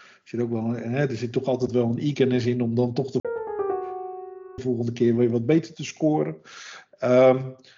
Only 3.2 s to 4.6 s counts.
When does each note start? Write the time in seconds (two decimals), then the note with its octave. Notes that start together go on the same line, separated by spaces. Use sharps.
3.25 A#4
3.36 A4
3.47 G#4
3.59 G4
3.70 F#4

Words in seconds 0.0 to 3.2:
zit ook wel, er zit toch altijd wel een e-kennis in om dan toch de